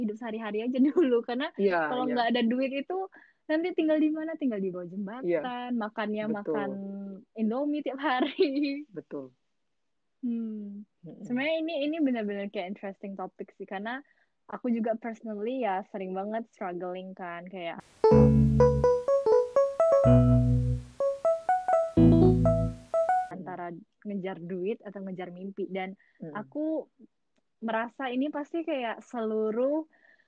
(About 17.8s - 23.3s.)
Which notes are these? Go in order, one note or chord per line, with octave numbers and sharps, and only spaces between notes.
A4
C#2 C#3 A3 B4
B4
B4
C#5
A4
B4
C#5
E5
C#5
B1 B2 B3 E5
C#5
E5
F#5
F#5
E5
A1 A2 E3 B3 E4
E4
F#4
E5
E5
F#5